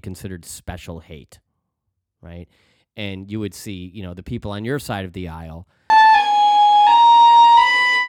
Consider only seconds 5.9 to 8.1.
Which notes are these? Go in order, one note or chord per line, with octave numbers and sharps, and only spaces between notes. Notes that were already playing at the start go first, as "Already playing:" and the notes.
Already playing: A5
G#5
A#5
B5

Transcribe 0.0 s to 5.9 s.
considered special hate, right? And you would see, you know, the people on your side of the aisle